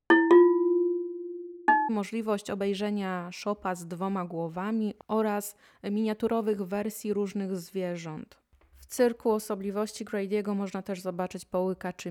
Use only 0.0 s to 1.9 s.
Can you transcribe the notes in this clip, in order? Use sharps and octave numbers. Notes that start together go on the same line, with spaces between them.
E4
F4
D#4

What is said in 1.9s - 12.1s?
możliwość obejrzenia szopa z dwoma głowami oraz miniaturowych wersji różnych zwierząt. W cyrku osobliwości Grady'ego można też zobaczyć połykaczy